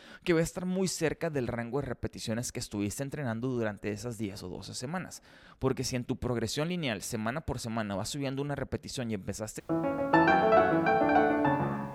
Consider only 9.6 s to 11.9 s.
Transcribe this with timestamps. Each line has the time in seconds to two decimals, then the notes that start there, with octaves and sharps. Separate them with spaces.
9.69 E3
9.84 C#4
9.98 C#4
10.13 E3 A5
10.27 F#2 G5
10.42 A3
10.52 E5
10.57 F#2 F#5
10.71 E3
10.86 A3 G5
11.01 D4
11.09 G5
11.15 A3 F#5
11.30 D4
11.45 C#3 A5
11.60 C#2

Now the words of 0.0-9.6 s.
que va a estar muy cerca del rango de repeticiones que estuviste entrenando durante esas 10 o 12 semanas. Porque si en tu progresión lineal semana por semana vas subiendo una repetición y empezaste